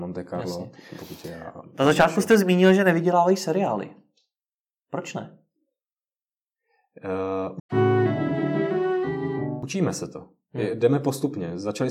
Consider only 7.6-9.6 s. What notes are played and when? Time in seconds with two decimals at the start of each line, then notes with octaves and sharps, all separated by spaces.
7.72 A2 C#3 F#4
8.05 B2 D3 E4
8.16 D3 F#3
8.27 C#3 E3
8.38 D3 F#3
8.54 E3 G3
8.71 E3 G3 F#4
9.03 C#3 E3 G4
9.21 C#3 E3
9.37 B2 D3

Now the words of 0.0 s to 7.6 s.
Monte Carlo. Pokud je, Na začátku jste zmínil, že nevydělávají seriály. Proč ne? Uh,